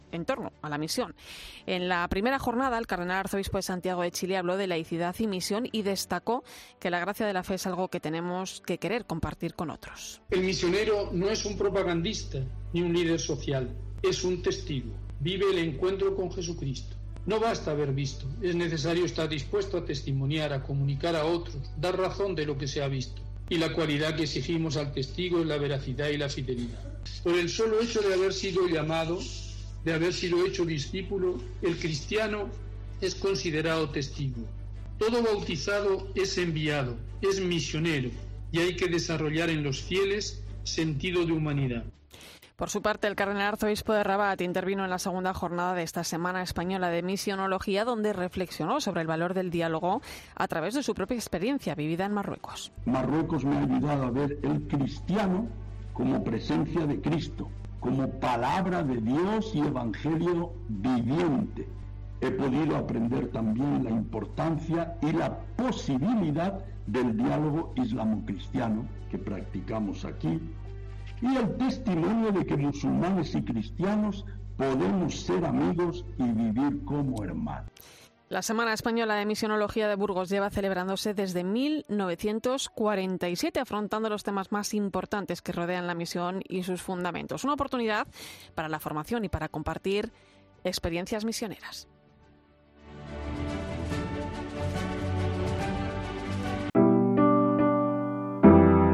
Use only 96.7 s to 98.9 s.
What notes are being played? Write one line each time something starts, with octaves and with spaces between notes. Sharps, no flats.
B2 G3 E4
D4
D4
F2 E3 G3 E4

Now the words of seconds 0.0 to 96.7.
en torno a la misión. En la primera jornada, el cardenal arzobispo de Santiago de Chile habló de laicidad y misión y destacó que la gracia de la fe es algo que tenemos que querer compartir con otros. El misionero no es un propagandista ni un líder social es un testigo, vive el encuentro con Jesucristo. No basta haber visto, es necesario estar dispuesto a testimoniar, a comunicar a otros, dar razón de lo que se ha visto. Y la cualidad que exigimos al testigo es la veracidad y la fidelidad. Por el solo hecho de haber sido llamado, de haber sido hecho discípulo, el cristiano es considerado testigo. Todo bautizado es enviado, es misionero, y hay que desarrollar en los fieles sentido de humanidad. Por su parte, el cardenal arzobispo de Rabat intervino en la segunda jornada de esta Semana Española de Misionología, donde reflexionó sobre el valor del diálogo a través de su propia experiencia vivida en Marruecos. Marruecos me ha ayudado a ver el cristiano como presencia de Cristo, como palabra de Dios y evangelio viviente. He podido aprender también la importancia y la posibilidad del diálogo islamo-cristiano que practicamos aquí y el testimonio de que musulmanes y cristianos podemos ser amigos y vivir como hermanos. La Semana Española de Misionología de Burgos lleva celebrándose desde 1947, afrontando los temas más importantes que rodean la misión y sus fundamentos. Una oportunidad para la formación y para compartir experiencias misioneras.